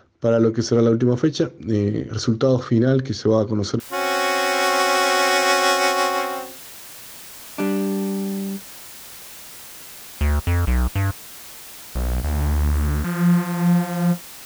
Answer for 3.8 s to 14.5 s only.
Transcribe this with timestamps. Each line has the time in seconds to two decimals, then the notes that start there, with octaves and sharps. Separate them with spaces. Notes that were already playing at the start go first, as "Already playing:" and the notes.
3.92 C4 C#4 F#4
7.58 G3 D4
10.21 D2
10.47 F2
10.67 B1
10.95 G2
11.95 B1
12.24 D2
13.04 F3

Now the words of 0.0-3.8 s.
para lo que será la última fecha, eh, resultado final que se va a conocer